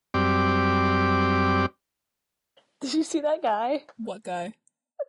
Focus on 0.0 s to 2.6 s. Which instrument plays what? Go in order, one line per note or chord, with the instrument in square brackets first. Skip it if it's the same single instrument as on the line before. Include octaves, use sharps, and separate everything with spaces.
[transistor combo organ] F#2 G3 C4 G4 D5 D6